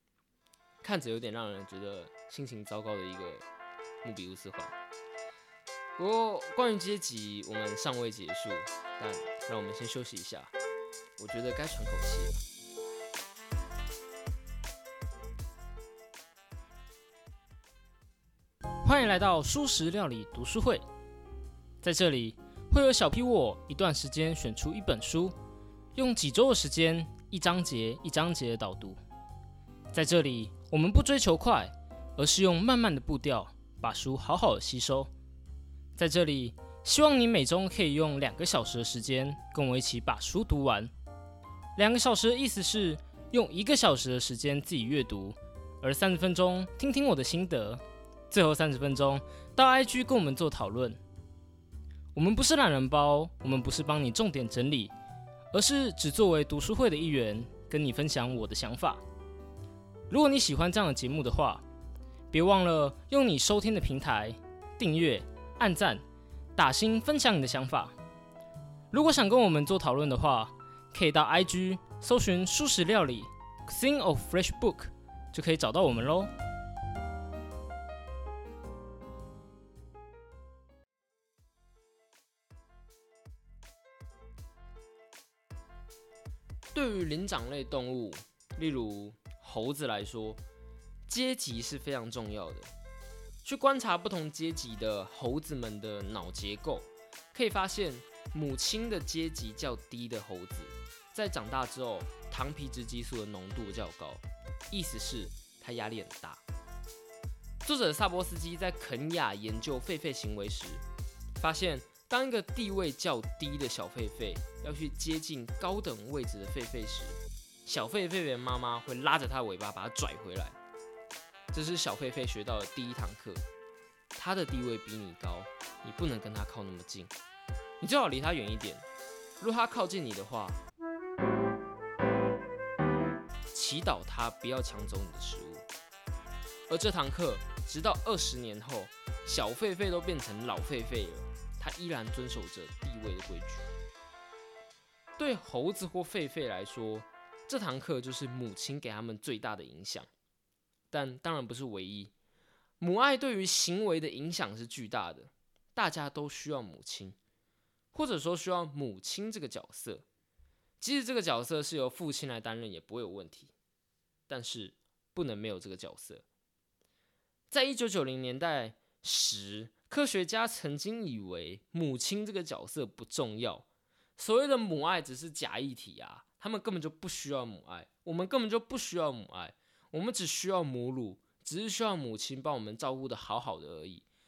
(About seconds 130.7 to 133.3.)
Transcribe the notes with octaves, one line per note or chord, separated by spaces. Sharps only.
E4
F#4
A1 A2 G3 C4 F#4
G4
G4
B4
A4
A1 A2 G3 C4 B4
C5
B4
C5
D#2 D#3 G3 B3 B4
E4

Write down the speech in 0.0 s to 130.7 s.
看着有点让人觉得心情糟糕的一个莫比乌斯环。不过关于阶级，我们尚未结束，但让我们先休息一下。我觉得该喘口气了。欢迎来到书食料理读书会，在这里 会有小 P 我一段时间选出一本书，用几周的时间，一章节一章节的导读。在这里。我们不追求快，而是用慢慢的步调把书好好的吸收。在这里，希望你每周可以用两个小时的时间跟我一起把书读完。两个小时的意思是用一个小时的时间自己阅读，而三十分钟听听我的心得，最后三十分钟 到 IG 跟我们做讨论。我们不是懒人包，我们不是帮你重点整理，而是只作为读书会的一员，跟你分享我的想法。如果你喜欢这样的节目的话，别忘了用你收听的平台订阅、按赞、打星、分享你的想法。如果想跟我们做讨论的话，可以到 IG 搜寻“素食料理 ”（Cuisine of Fresh Book） 就可以找到我们喽。对于灵长类动物，例如。猴子来说，阶级是非常重要的。去观察不同阶级的猴子们的脑结构，可以发现，母亲的阶级较低的猴子，在长大之后，糖皮质激素的浓度较高，意思是它压力很大。作者萨波斯基在肯雅研究狒狒行为时，发现，当一个地位较低的小狒狒要去接近高等位置的狒狒时，小狒狒的妈妈会拉着它尾巴把它拽回来，这是小狒狒学到的第一堂课。它的地位比你高，你不能跟它靠那么近，你最好离它远一点。如果它靠近你的话，